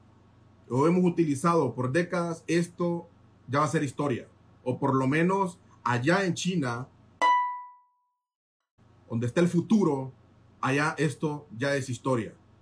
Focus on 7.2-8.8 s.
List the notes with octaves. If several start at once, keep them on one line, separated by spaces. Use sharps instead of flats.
B5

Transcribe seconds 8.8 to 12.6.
donde está el futuro, allá esto ya es historia.